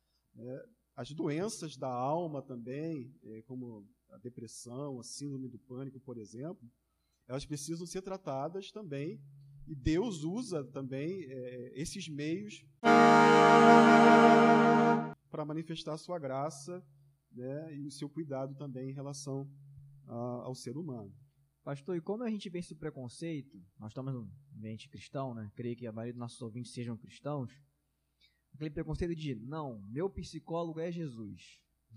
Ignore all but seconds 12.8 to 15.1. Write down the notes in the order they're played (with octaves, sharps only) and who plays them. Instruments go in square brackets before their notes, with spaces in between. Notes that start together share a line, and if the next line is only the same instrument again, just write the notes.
[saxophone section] D#3 G#3 A#3